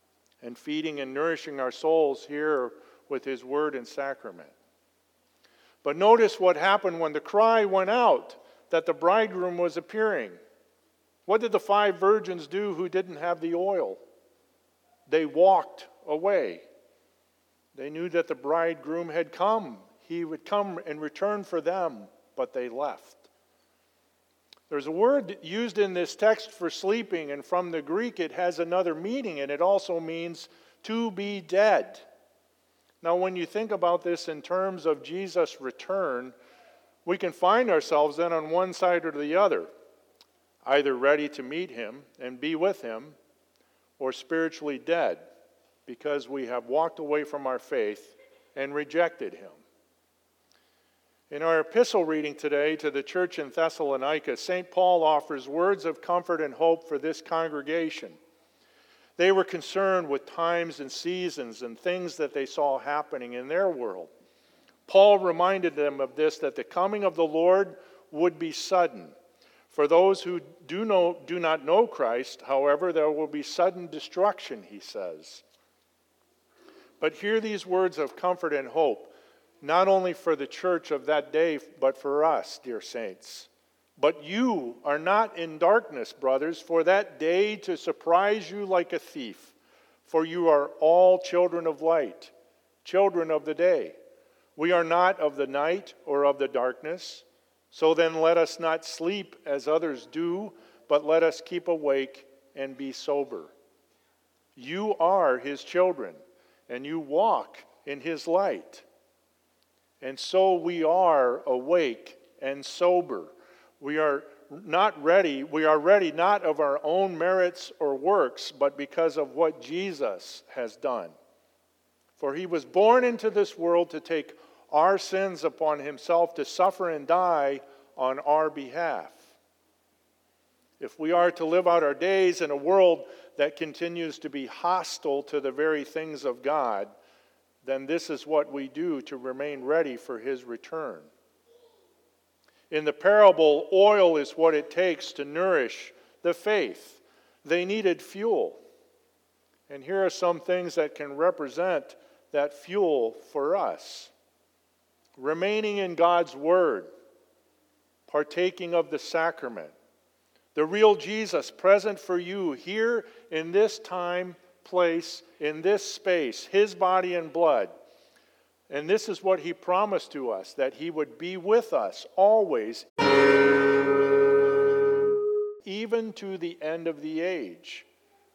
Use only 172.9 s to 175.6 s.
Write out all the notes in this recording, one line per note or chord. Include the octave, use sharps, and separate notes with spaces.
G2 C#3 G#4 A#4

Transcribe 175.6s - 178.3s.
even to the end of the age.